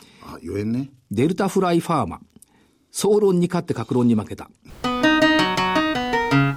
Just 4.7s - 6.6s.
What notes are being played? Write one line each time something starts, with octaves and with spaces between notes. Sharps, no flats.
B3
D#4
D#4
F#3
F#3
D#4
B3
A#4
C#3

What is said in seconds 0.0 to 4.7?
あ4円ねデルタフライファーマ 総論に勝って格論に負けた